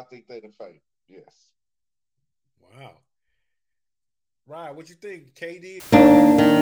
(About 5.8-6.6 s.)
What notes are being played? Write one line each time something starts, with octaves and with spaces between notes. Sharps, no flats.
D#2 A#3 D4
D#3